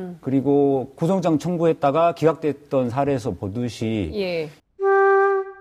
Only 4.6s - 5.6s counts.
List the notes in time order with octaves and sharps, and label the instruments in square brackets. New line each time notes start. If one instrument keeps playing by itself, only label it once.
[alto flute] G4